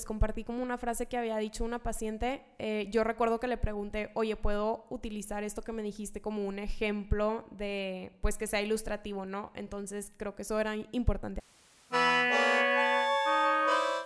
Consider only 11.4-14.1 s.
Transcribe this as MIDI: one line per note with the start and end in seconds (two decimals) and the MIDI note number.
11.93 12.21 52
11.93 13.09 59
11.93 12.21 71
11.93 12.21 88
12.30 12.59 58
12.30 12.59 68
12.30 14.04 73
12.30 12.59 74
12.77 13.61 81
13.26 13.86 63
13.67 14.00 64
13.67 14.00 72
13.67 14.00 74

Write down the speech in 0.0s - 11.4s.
compartí como una frase que había dicho una paciente, eh, yo recuerdo que le pregunté, oye, ¿puedo utilizar esto que me dijiste como un ejemplo de, pues que sea ilustrativo, ¿no? Entonces creo que eso era importante